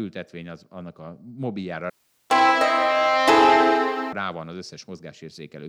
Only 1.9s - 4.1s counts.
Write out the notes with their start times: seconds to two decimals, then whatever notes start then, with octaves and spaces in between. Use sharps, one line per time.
2.31 C4 E4
2.61 C4 D#5
3.28 E4 G#4 A4